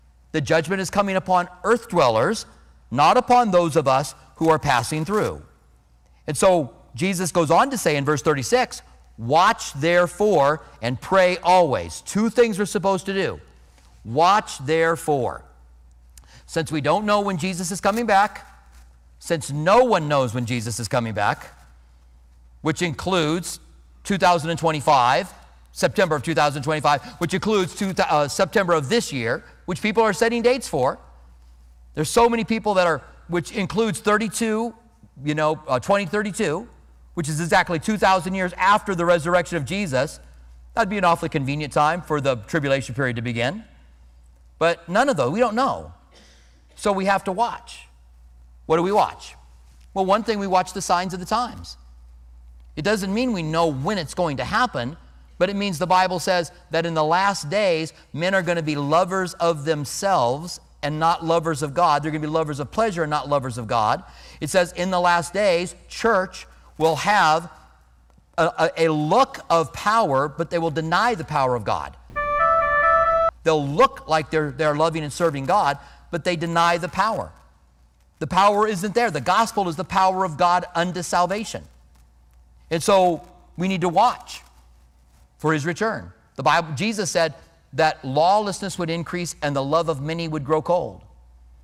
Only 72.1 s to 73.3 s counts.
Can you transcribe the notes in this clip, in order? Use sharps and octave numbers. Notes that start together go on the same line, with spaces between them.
D5
E5
D5
E5
E5